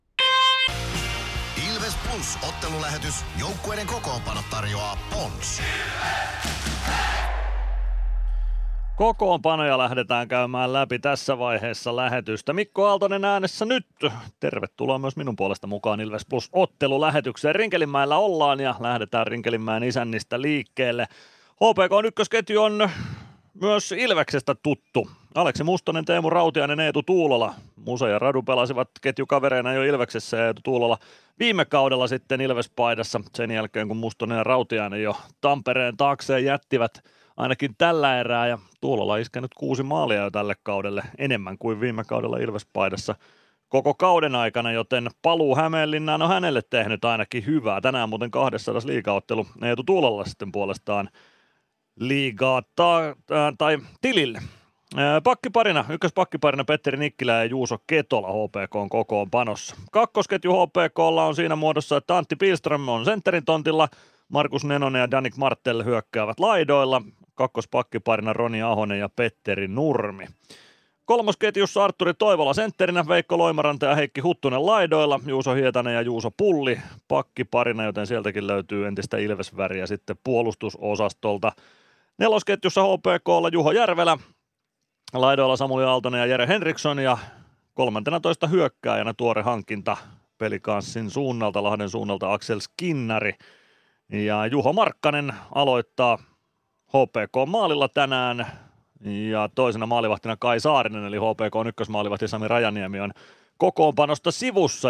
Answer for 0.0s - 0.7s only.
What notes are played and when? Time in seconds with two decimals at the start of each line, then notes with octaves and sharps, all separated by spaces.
0.20 C5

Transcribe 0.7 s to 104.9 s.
Ilves Plus ottelulähetys. Joukkueiden kokoonpano tarjoaa Pons. Kokoonpanoja lähdetään käymään läpi tässä vaiheessa lähetystä. Mikko Aaltonen äänessä nyt. Tervetuloa myös minun puolesta mukaan Ilves Plus ottelulähetykseen. Rinkelinmäellä ollaan ja lähdetään Rinkelinmäen isännistä liikkeelle. HPK ykkösketju on myös Ilveksestä tuttu. Aleksi Mustonen, Teemu Rautiainen, Eetu Tuulola. Musa ja Radu pelasivat ketjukavereina jo Ilveksessä ja Eetu Tuulola viime kaudella sitten Ilvespaidassa sen jälkeen, kun Mustonen ja Rautiainen jo Tampereen taakseen jättivät ainakin tällä erää ja Tuulola iskenyt kuusi maalia jo tälle kaudelle enemmän kuin viime kaudella Ilvespaidassa koko kauden aikana, joten paluu Hämeenlinnaan on hänelle tehnyt ainakin hyvää. Tänään muuten 200 liigaottelu Eetu Tuulolla sitten puolestaan liigaa ta- äh, tai tilille. Äh, Pakkiparina, ykköspakkiparina Petteri Nikkilä ja Juuso Ketola HPK on kokoon panossa. Kakkosketju HPKlla on siinä muodossa, että Antti Pilström on sentterin tontilla, Markus Nenonen ja Danik Martell hyökkäävät laidoilla, kakkospakkiparina Roni Ahonen ja Petteri Nurmi. Kolmosketjussa Arturi Toivola sentterinä, Veikko Loimaranta ja Heikki Huttunen laidoilla, Juuso Hietanen ja Juuso Pulli pakkiparina, joten sieltäkin löytyy entistä Ilvesväriä sitten puolustusosastolta. Nelosketjussa HPKlla Juho Järvelä, laidoilla Samuli Aaltonen ja Jere Henriksson ja 13 hyökkääjänä tuore hankinta pelikanssin suunnalta, Lahden suunnalta Axel Skinnari. Ja Juho Markkanen aloittaa HPK maalilla tänään Ja toisena maalivahtina Kai Saarinen, eli HPK ykkösmaalivahti Sami Rajaniemi on kokoonpanosta sivussa.